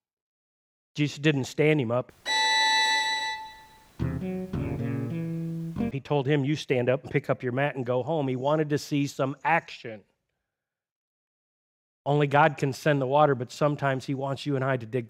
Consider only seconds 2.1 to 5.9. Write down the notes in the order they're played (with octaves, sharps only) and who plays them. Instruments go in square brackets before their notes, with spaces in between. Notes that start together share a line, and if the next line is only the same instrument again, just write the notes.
[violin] A5 B6
[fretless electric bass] E1 E2 C3
F#3
G1 D#2 A#2 C#3
A#2 C#3
E3
F#1 G3 A#3